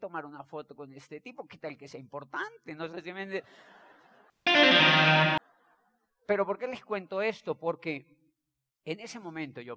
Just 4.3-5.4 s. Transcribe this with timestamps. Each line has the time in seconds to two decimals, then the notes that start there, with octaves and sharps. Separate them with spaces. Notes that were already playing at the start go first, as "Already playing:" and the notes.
4.47 F4
4.55 D4
4.63 C4
4.71 F3
4.79 D#3